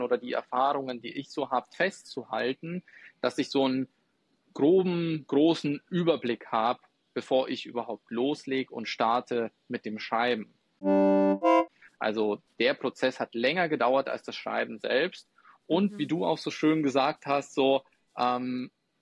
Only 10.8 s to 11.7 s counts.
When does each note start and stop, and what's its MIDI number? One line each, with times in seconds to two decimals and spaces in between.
10.84 11.32 55
10.84 11.32 62
11.44 11.59 64
11.44 11.59 72
11.44 11.59 77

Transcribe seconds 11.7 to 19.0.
Also der Prozess hat länger gedauert als das Schreiben selbst. Und mhm. wie du auch so schön gesagt hast, so ähm,